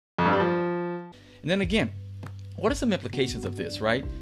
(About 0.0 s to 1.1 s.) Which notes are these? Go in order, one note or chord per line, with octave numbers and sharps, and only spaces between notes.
F2
G2
G3
F3